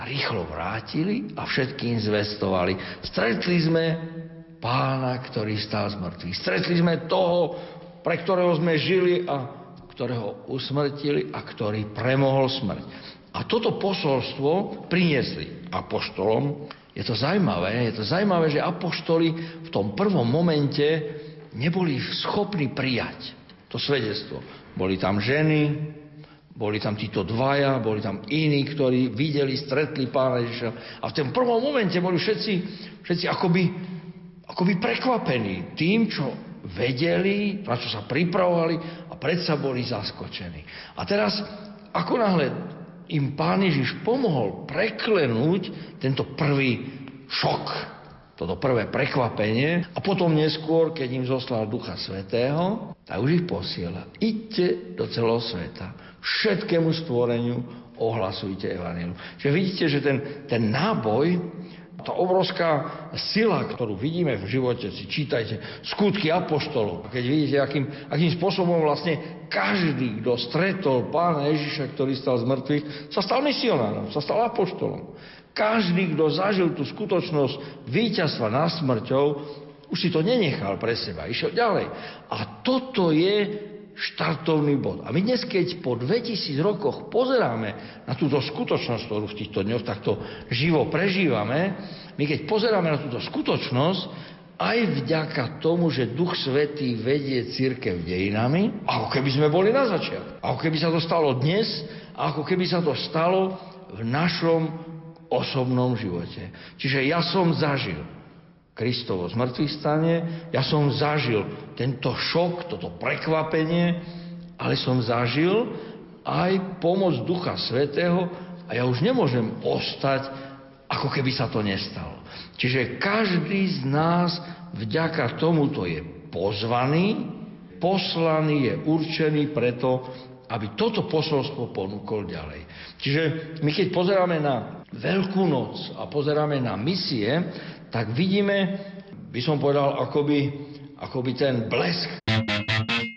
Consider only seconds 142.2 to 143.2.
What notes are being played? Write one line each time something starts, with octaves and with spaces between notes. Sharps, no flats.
A2
G#2
A2
A#2